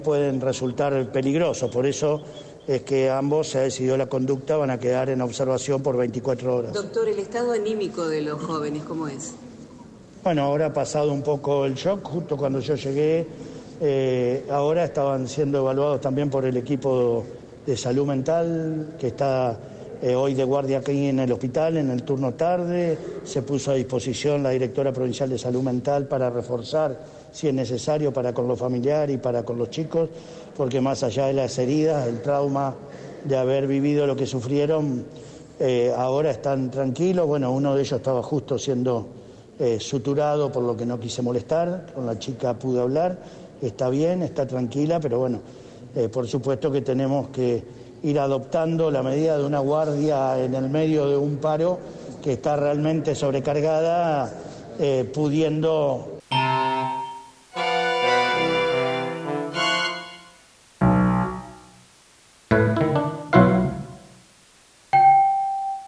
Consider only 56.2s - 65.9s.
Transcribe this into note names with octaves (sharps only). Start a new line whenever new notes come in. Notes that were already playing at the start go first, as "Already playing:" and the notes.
C3 A5 A#5 G7
F3 B4 D5 F5 F#5
B2 C5 F#5 B5
C2 E3
C3
D3 E4
F3 E4 C6 C#6 F6 F#6
B1
A2 A3 B4
D#3 E4
D4
B1 F#3 E4 F4 B4 F5
G5